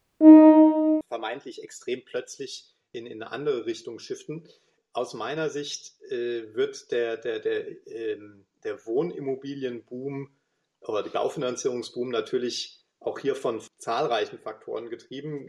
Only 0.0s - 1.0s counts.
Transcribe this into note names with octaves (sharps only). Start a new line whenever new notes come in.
D#4